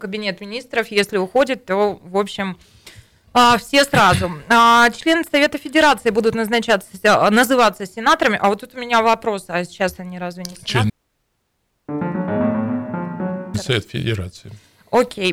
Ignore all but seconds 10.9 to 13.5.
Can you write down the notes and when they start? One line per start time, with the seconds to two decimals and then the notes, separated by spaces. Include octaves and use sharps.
11.89 D3
12.01 F3
12.15 F#3
12.28 G#2
12.36 B2
12.41 A2
12.54 A2
12.67 B2
12.94 F3
13.20 F#3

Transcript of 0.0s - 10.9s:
Кабинет министров, если уходит, то, в общем, а, все сразу. А, члены Совета Федерации будут назначаться, а, называться сенаторами. А вот тут у меня вопрос, а сейчас они разве не Члены